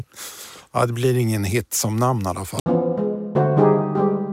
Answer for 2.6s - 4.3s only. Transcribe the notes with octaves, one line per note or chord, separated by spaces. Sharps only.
E3 F3 B3 C#4
G#3
D3 A3 F#4 C5
D#3 G3 D#4 G4 G#4
G3 G#3 G4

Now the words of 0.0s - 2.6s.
ja, det blir ingen hit som namn i alla fall.